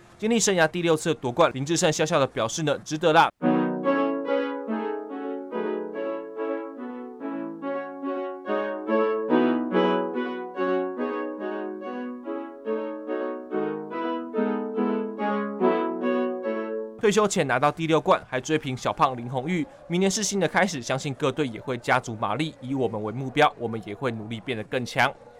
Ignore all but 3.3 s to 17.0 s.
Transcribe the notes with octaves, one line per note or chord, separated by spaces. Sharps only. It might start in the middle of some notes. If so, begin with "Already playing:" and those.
D#3 F#3 B3 D#4
C#4 E4 A4 C#5
C#4 G#4 B4
A3 D#4 G#4
C#4 F#4 A4
F#3 A3 D#4 G#4 B4
C#4 E4 A4 C#5
C#4 E4 A4 C#5
B3 F#4 A4
E3 A3 C#4 E4
C#4 F#4 C#5
C#4 F#4 C#5
G#3 D#4 F#4 C#5
A3 E4 A4 C#5
E3 B3 D#4 F#4 B4
F#3 B3 E4 G#4 B4
B3 F#4 B4
F#3 C#4 F#4 C#5
B3 D#4 G#4 C#5
G#3 D#4 F#4 C#5
B3 F#4 C#5
C#4 E4 G#4
A3 D#4 A4 C#5
B3 D#4 F#4 A4 C#5
D#3 G#3 D#4 F#4 A4
B3 E4 B4
G#3 B3 D#4 A4
G#3 B3 E4 A4
G#3 C#4 G#4 C#5
F#3 B3 E4 A4
B3 F#4 C#5
A3 E4 A4 C#5